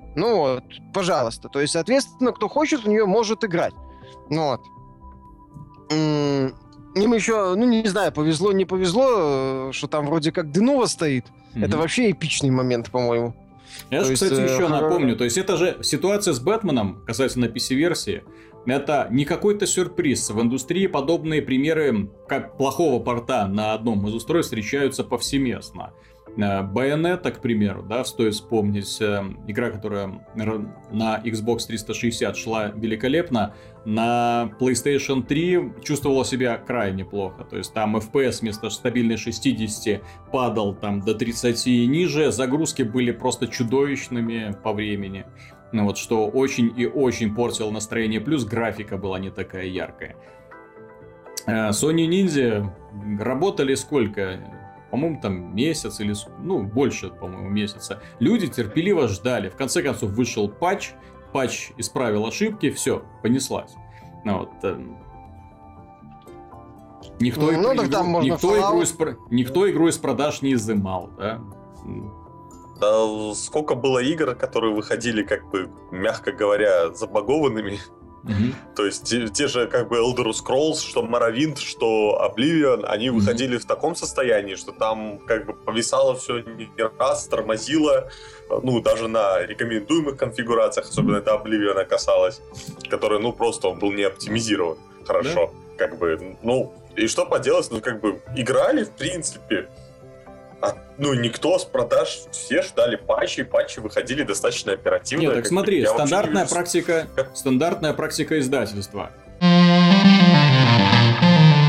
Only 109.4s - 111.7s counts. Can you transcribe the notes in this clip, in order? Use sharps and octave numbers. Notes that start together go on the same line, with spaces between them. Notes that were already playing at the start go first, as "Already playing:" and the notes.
Already playing: F3
G3
G3
F3
D3
C3
A#2
G2
A#2
F3
D#3
D3